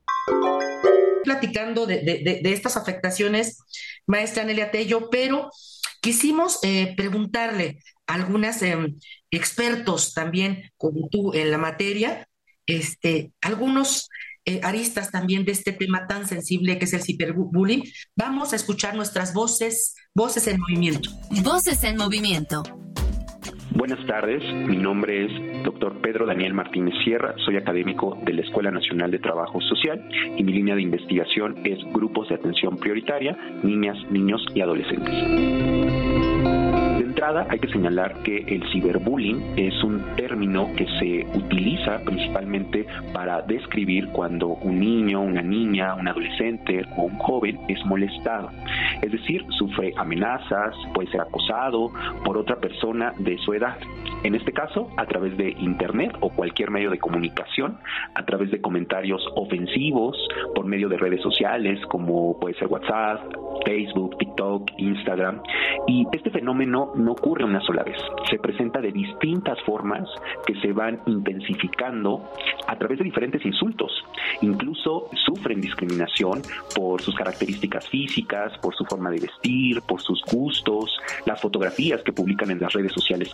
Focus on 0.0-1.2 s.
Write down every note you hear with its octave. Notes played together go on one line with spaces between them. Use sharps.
C6 C#6 G6 B6
C#4 F#4 G#4
C#5 F#5 C6
G6 B6
F#4 G4 C#5 D5 F5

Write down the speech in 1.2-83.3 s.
platicando de, estas afectaciones, maestra Nelia Tello, pero quisimos eh, preguntarle a algunos em, expertos también, como tú, en la materia, este, algunos eh, aristas también de este tema tan sensible que es el ciberbullying. Vamos a escuchar nuestras voces, voces en movimiento. Voces en movimiento. Buenas tardes, mi nombre es doctor Pedro Daniel Martínez Sierra, soy académico de la Escuela Nacional de Trabajo Social y mi línea de investigación es grupos de atención prioritaria, niñas, niños y adolescentes entrada hay que señalar que el ciberbullying es un término que se utiliza principalmente para describir cuando un niño, una niña, un adolescente o un joven es molestado. Es decir, sufre amenazas, puede ser acosado por otra persona de su edad. En este caso, a través de Internet o cualquier medio de comunicación, a través de comentarios ofensivos, por medio de redes sociales como puede ser WhatsApp, Facebook, TikTok, Instagram. Y este fenómeno no ocurre una sola vez, se presenta de distintas formas que se van intensificando a través de diferentes insultos. Incluso sufren discriminación por sus características físicas, por su forma de vestir, por sus gustos, las fotografías que publican en las redes sociales